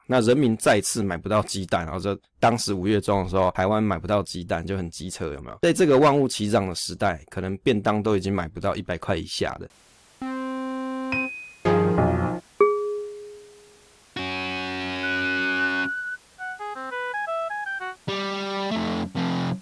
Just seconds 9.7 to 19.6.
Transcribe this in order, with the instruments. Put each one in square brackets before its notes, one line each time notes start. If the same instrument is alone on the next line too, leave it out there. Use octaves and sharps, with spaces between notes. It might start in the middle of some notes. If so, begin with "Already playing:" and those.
[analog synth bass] C4
[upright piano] D#7
[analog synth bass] G2 [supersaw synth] D#3 F3 [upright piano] G#4
[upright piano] B1 [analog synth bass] F2
[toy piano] G#4
[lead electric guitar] C#4 F#4
[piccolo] F#6
[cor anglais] F#5
G#4
C4
B4
G#5
E5
G#5
G5
F#4
[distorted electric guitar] G3
F2 A3
C3 F3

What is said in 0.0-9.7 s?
那人民再次买不到鸡蛋，然后这当时五月中的时候，台湾买不到鸡蛋就很机车，有没有？在这个万物齐涨的时代，可能便当都已经买不到一百块以下的。